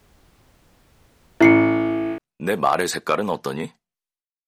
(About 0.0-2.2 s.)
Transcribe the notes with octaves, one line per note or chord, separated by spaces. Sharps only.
A1 E4 C7 C#7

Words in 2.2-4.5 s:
내 말의 색깔은 어떠니?